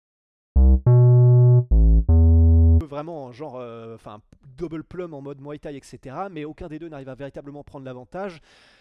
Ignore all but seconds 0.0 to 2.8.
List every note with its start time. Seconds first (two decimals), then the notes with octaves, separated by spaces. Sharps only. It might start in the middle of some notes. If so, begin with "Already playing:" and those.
0.56 C2
0.86 B2
1.71 A1
2.09 E2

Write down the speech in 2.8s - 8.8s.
vraiment genre euh, enfin double plum en mode Muay Thai, etc. Mais aucun des deux n'arrive à véritablement prendre l'avantage.